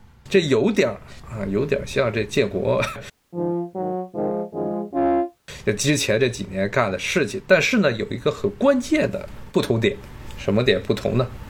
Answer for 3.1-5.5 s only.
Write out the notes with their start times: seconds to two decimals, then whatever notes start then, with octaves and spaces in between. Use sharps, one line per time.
3.33 G#2 D#3 F3
3.73 G#2 D#3 F#3
4.13 F2 C3 D#3 F3 G#3
4.52 F#2 D#3 F3 G#3
4.91 F#2 C#3 C#4 F4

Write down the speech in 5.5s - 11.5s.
之前这几年干的事情，但是呢，有一个很关键的不同点，什么点不同呢？